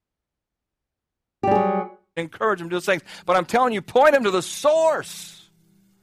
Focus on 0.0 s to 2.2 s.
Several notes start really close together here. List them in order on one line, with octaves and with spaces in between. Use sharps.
G4 G3 G#4 F#3